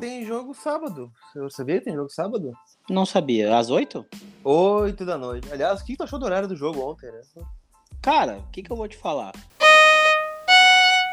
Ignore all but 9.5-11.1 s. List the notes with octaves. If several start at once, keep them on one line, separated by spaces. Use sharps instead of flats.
D#5
F#5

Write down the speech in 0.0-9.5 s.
Tem jogo sábado. O senhor sabia? Tem jogo sábado? Não sabia. Às oito? Oito da noite. Aliás, o que tu achou do horário do jogo ontem, né? Cara, o que, que eu vou te falar?